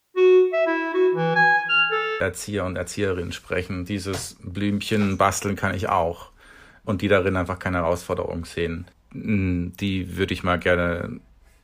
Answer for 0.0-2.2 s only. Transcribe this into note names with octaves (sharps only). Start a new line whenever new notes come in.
F#4
E5
E4
F#4
E3
G#5
F6
A4